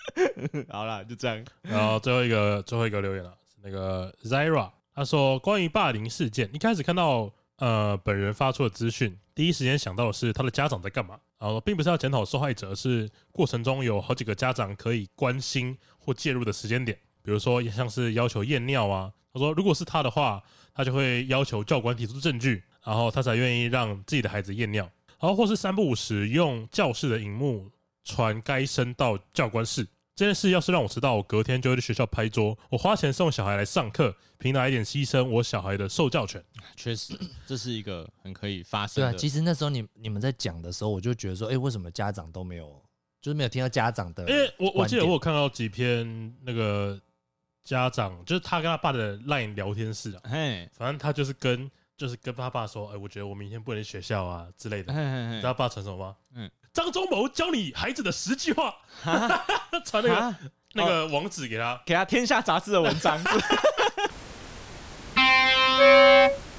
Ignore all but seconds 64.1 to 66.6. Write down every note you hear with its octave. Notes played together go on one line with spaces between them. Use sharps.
C4
C#5